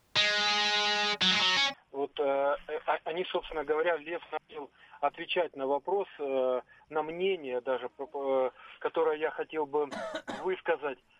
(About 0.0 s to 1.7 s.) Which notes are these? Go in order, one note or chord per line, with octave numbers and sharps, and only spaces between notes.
G#3
F#3
G#3
F#3
C#4